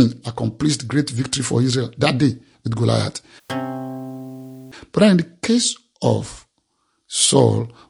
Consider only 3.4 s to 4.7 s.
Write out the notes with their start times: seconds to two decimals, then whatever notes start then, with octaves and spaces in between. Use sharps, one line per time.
3.50 C3 C#4